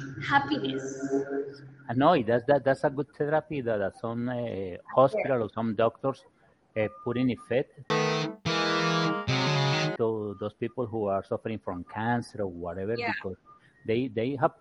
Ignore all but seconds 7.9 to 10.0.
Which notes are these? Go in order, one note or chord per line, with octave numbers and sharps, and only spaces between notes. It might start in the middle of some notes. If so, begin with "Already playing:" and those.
Already playing: D#3 A3 B3
E3 G#3 A#3
C3 F#3 G#3
D3
C#3
D#3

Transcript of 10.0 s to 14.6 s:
to those people who are suffering from cancer or whatever, Yeah. because they they have